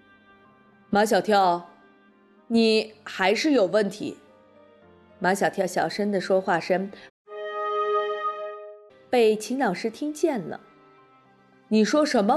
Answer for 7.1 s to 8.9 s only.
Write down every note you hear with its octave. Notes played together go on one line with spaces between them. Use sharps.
G#4 D#5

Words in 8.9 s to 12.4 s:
被秦老师听见了。你说什么？